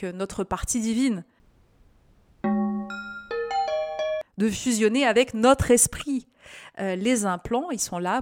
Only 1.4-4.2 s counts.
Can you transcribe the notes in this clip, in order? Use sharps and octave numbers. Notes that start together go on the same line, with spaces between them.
G#3
F6
A#4
G5
D#5
D#5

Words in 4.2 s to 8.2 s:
de fusionner avec notre esprit. Euh, les implants, ils sont là